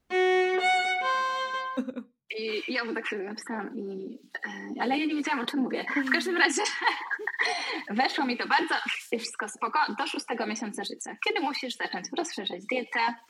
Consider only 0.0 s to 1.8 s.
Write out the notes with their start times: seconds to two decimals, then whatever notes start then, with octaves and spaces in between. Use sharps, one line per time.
0.11 F#4
0.60 F#5
1.02 C5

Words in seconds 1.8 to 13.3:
I ja mu tak sobie napisałam, i, e, ale ja nie wiedziałam, o czym mówię. W każdym razie weszło mi to bardzo, wszystko spoko, do szóstego miesiąca życia, kiedy musisz zacząć rozszerzać dietę,